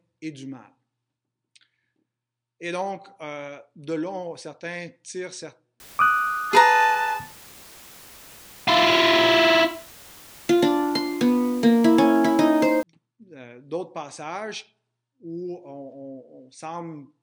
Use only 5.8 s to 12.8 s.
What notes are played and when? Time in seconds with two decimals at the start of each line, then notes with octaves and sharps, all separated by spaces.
5.99 D6 D#6 F#6
6.53 G#4 B4 A5 A#5
8.68 E4 F4
10.49 F4
10.62 D4
10.95 C6
11.21 B3
11.63 A#3
11.84 E4
11.98 C#4
12.24 E4
12.39 D#4
12.62 C5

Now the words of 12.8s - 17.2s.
euh, d'autres passages où on semble